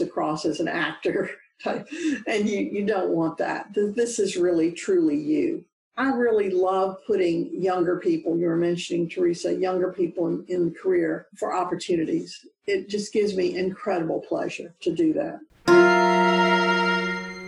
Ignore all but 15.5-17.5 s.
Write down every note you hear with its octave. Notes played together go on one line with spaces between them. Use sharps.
F#3 F4 A#4 E5 A#5 E6 C7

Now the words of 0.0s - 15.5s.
across as an actor. and you, you don't want that. This is really truly you. I really love putting younger people, you were mentioning, Teresa, younger people in, in career for opportunities. It just gives me incredible pleasure to do that.